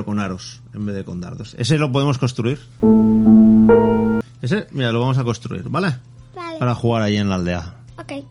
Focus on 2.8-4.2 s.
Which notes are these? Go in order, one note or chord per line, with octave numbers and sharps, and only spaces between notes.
A2 A4
A2
A3 A#4